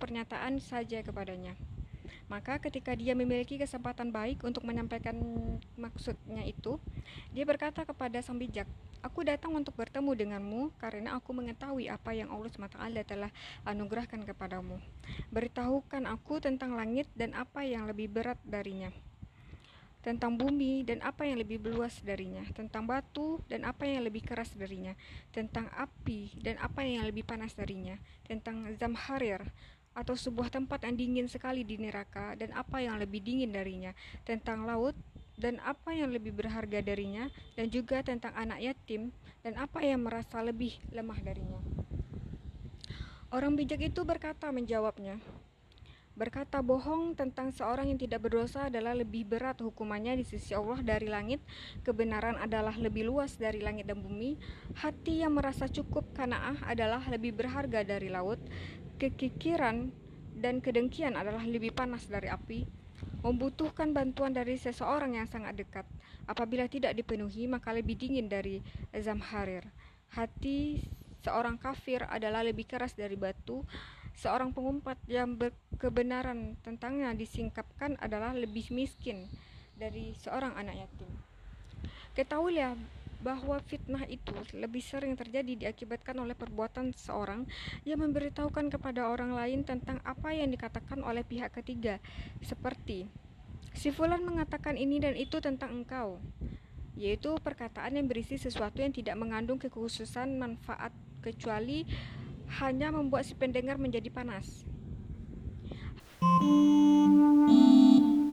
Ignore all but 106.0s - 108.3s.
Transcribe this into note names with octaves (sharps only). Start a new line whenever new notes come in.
F3 C6
G3 D4
A3 A#3 C4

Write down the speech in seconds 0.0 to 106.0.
pernyataan saja kepadanya. Maka ketika dia memiliki kesempatan baik untuk menyampaikan maksudnya itu, dia berkata kepada sang bijak, Aku datang untuk bertemu denganmu karena aku mengetahui apa yang Allah SWT telah anugerahkan kepadamu. Beritahukan aku tentang langit dan apa yang lebih berat darinya tentang bumi dan apa yang lebih luas darinya, tentang batu dan apa yang lebih keras darinya, tentang api dan apa yang lebih panas darinya, tentang zamharir atau sebuah tempat yang dingin sekali di neraka dan apa yang lebih dingin darinya, tentang laut dan apa yang lebih berharga darinya, dan juga tentang anak yatim dan apa yang merasa lebih lemah darinya. Orang bijak itu berkata menjawabnya, Berkata bohong tentang seorang yang tidak berdosa adalah lebih berat hukumannya di sisi Allah dari langit. Kebenaran adalah lebih luas dari langit dan bumi. Hati yang merasa cukup kanaah adalah lebih berharga dari laut. Kekikiran dan kedengkian adalah lebih panas dari api. Membutuhkan bantuan dari seseorang yang sangat dekat. Apabila tidak dipenuhi, maka lebih dingin dari zamharir. Hati seorang kafir adalah lebih keras dari batu seorang pengumpat yang berkebenaran tentangnya disingkapkan adalah lebih miskin dari seorang anak yatim. Ketahuilah bahwa fitnah itu lebih sering terjadi diakibatkan oleh perbuatan seorang yang memberitahukan kepada orang lain tentang apa yang dikatakan oleh pihak ketiga, seperti si fulan mengatakan ini dan itu tentang engkau, yaitu perkataan yang berisi sesuatu yang tidak mengandung kekhususan manfaat kecuali hanya membuat si pendengar menjadi panas.